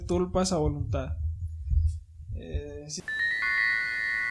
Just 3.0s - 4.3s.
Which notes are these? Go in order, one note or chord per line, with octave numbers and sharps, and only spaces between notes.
A6
A#6
B6
C#6 F#6 C7
B6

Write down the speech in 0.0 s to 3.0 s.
tulpas a voluntad. Eh, si